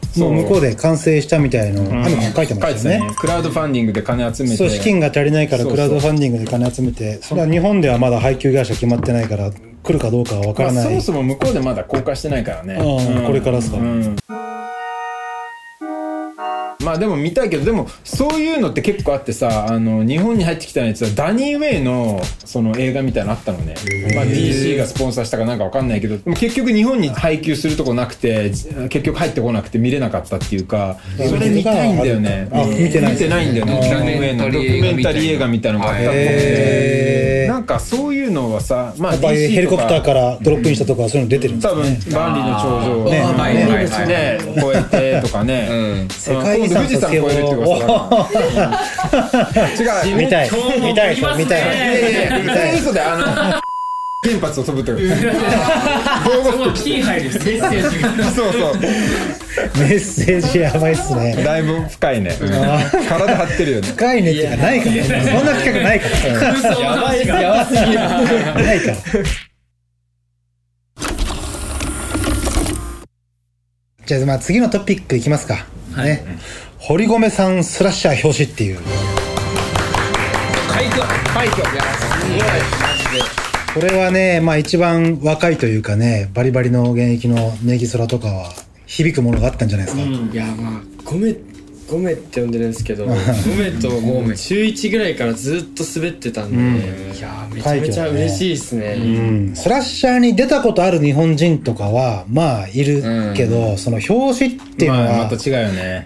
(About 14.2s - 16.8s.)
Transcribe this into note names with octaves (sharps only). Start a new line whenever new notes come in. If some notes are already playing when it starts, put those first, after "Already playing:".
A3 A#4 F#5 D#6
A#5
D#4 G4 F#5
A3 D#4 F#4 F6